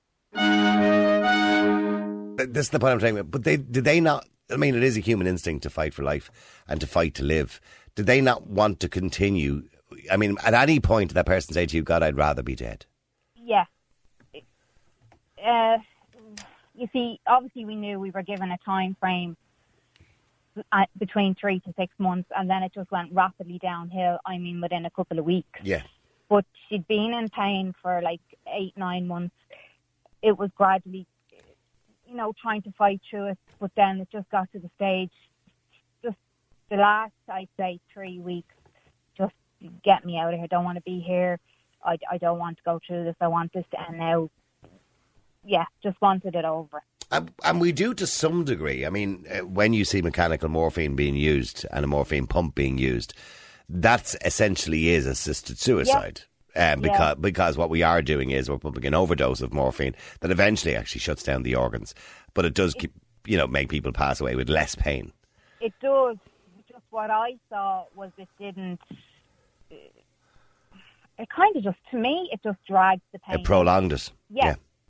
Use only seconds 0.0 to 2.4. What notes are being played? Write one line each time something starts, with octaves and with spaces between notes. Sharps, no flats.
G#3 D#4 F#5
D#5
G#3 D#4 F#5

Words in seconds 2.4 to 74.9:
th- this is the point I'm talking about. But they did they not? I mean, it is a human instinct to fight for life and to fight to live. Did they not want to continue? I mean, at any point, that person say to you, "God, I'd rather be dead"? Yeah. Uh, you see, obviously we knew we were given a time frame uh, between three to six months, and then it just went rapidly downhill. I mean, within a couple of weeks. Yeah. But she'd been in pain for like eight, nine months. It was gradually, you know, trying to fight through it, but then it just got to the stage. Just the last, I'd say, three weeks. Just get me out of here. I Don't want to be here. I, I don't want to go through this. I want this to end now. Yeah, just wanted it over. And, and we do to some degree. I mean, uh, when you see mechanical morphine being used and a morphine pump being used, that essentially is assisted suicide. Um, because Yeah. because what we are doing is we're pumping an overdose of morphine that eventually actually shuts down the organs, but it does keep you know make people pass away with less pain. It does. Just what I saw was it didn't. It kind of just, to me, it just dragged the pain. It prolonged it. Yes.